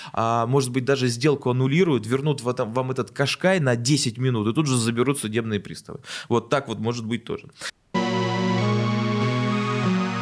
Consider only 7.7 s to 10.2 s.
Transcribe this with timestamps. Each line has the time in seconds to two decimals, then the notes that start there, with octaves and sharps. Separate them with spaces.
7.94 A#2 F#3 B5
8.57 A#2 G#3 C#6
9.20 B2 G#3 C#6
9.52 D#6
9.83 A#2 F#3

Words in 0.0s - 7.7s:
а может быть даже сделку аннулируют, вернут вам этот кашкай на 10 минут и тут же заберут судебные приставы. Вот так вот может быть тоже.